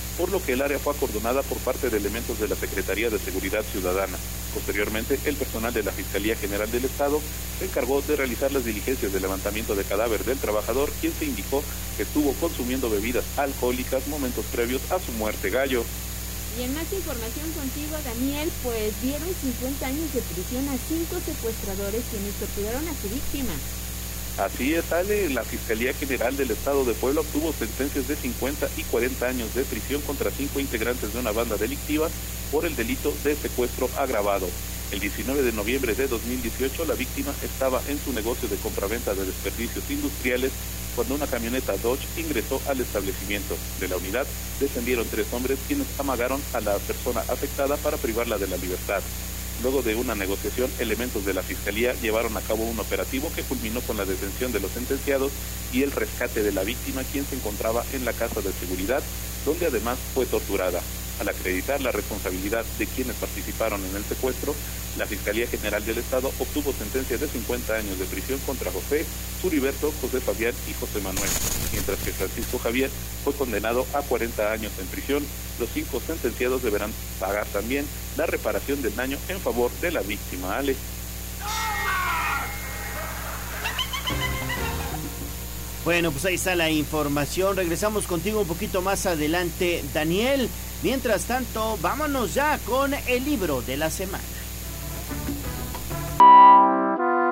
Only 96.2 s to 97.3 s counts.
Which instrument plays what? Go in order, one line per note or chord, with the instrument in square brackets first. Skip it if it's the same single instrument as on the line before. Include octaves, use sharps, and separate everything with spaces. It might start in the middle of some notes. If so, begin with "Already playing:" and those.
Already playing: [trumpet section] G3 C4 E4 G4 B5
B3 F4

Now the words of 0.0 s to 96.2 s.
por lo que el área fue acordonada por parte de elementos de la Secretaría de Seguridad Ciudadana. Posteriormente, el personal de la Fiscalía General del Estado se encargó de realizar las diligencias de levantamiento de cadáver del trabajador, quien se indicó que estuvo consumiendo bebidas alcohólicas momentos previos a su muerte gallo. Y en más información contigo, Daniel, pues dieron 50 años de prisión a cinco secuestradores quienes torturaron a su víctima. Así es, Ale, la Fiscalía General del Estado de Puebla obtuvo sentencias de 50 y 40 años de prisión contra cinco integrantes de una banda delictiva por el delito de secuestro agravado. El 19 de noviembre de 2018, la víctima estaba en su negocio de compraventa de desperdicios industriales cuando una camioneta Dodge ingresó al establecimiento. De la unidad descendieron tres hombres quienes amagaron a la persona afectada para privarla de la libertad. Luego de una negociación, elementos de la Fiscalía llevaron a cabo un operativo que culminó con la detención de los sentenciados y el rescate de la víctima, quien se encontraba en la casa de seguridad, donde además fue torturada. Al acreditar la responsabilidad de quienes participaron en el secuestro, la Fiscalía General del Estado obtuvo sentencia de 50 años de prisión contra José, Suriberto, José Fabián y José Manuel, mientras que Francisco Javier fue condenado a 40 años en prisión. Los cinco sentenciados deberán pagar también la reparación del daño en favor de la víctima Ale. Bueno, pues ahí está la información. Regresamos contigo un poquito más adelante, Daniel. Mientras tanto, vámonos ya con el libro de la semana.